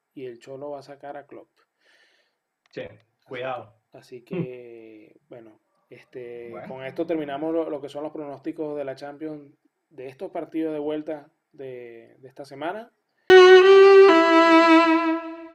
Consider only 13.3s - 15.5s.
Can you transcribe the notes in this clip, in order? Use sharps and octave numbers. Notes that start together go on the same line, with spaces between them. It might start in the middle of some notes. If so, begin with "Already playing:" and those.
Already playing: F#4
G4
E4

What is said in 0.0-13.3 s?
y el Cholo va a sacar a Klopp. Sí, cuidado. Así que, bueno, este, Con esto terminamos lo, que son los pronósticos de la Champions de estos partidos de vuelta de, esta semana.